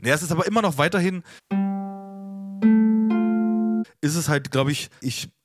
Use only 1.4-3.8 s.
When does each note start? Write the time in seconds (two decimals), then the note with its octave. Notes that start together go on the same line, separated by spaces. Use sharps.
1.51 G3
2.62 A3
3.10 F4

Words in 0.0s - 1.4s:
Ja, es ist aber immer noch weiterhin,